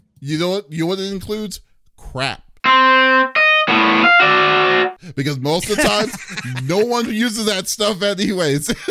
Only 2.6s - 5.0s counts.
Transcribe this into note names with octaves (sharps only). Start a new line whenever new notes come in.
C4
D#5
A2 B3
F5
F#4 D5